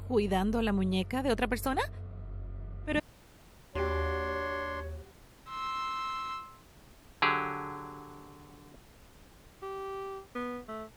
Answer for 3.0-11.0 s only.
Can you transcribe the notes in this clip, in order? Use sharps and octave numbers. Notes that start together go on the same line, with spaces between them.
D#2 D4 F#4 G4 C#5 C6
C6 E6
D3 F#3 G4 G#4
G4
B3
A3